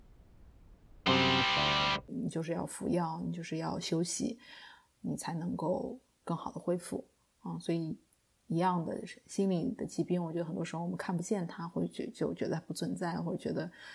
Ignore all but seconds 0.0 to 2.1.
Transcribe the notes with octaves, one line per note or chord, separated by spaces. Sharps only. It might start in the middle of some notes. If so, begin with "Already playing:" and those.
F#2 C3 G3 C5
D2